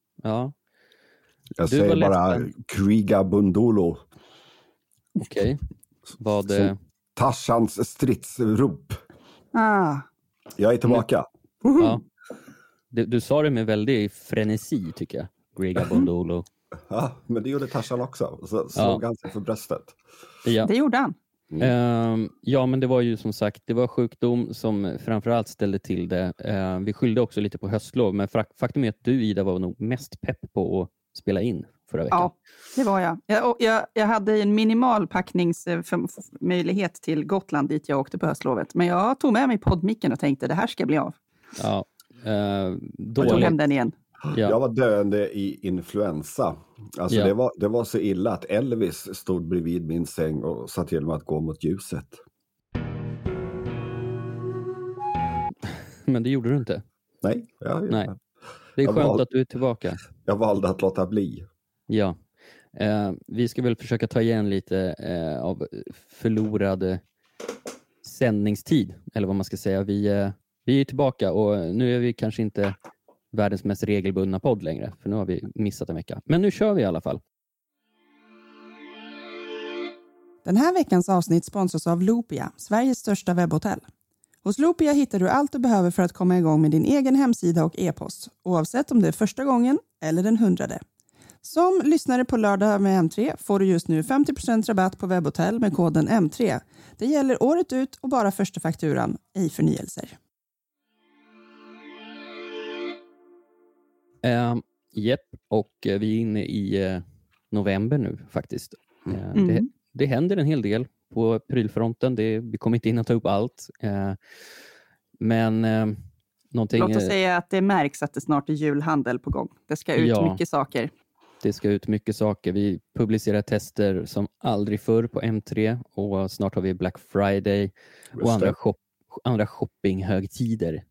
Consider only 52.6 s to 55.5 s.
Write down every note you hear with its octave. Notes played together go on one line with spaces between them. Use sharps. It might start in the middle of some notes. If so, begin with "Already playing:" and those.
A#2 D#3 G3
A1 F2 F#4
A#2 C#3 E3
G#5
E2 A#2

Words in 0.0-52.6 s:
Ja, Jag Du var säger bara kriga bundolo. okej. Vad... Så- eh, Tarzans stridsrop. Ah, Jag är tillbaka. ja. du, du sa det med väldig frenesi, tycker jag. Griga Bondolo. Ja, men det gjorde Tarzan också. Så Ja. slog han sig för bröstet. Ja. det gjorde han. Ehm, ja, men det var ju som sagt, det var sjukdom som framförallt ställde till det. Ehm, vi skyllde också lite på höstlov, men faktum är att du, Ida, var nog mest pepp på att spela in förra veckan. Ja, det var jag. Jag, och jag, jag hade en minimal packningsmöjlighet till Gotland dit jag åkte på höstlovet. Men jag tog med mig poddmicken och tänkte det här ska bli av. Ja. Ehm, Jag tog dåligt. hem den igen. Ja. Jag var döende i influensa. Alltså Ja. det, var, det var så illa att Elvis stod bredvid min säng och sa till mig att gå mot ljuset.